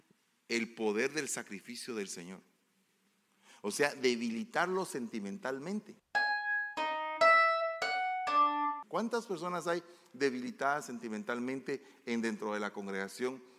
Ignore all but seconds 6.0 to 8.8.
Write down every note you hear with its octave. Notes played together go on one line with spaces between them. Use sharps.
G#5
D#4
E5
F#5
D4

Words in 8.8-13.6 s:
¿Cuántas personas hay debilitadas sentimentalmente en dentro de la congregación?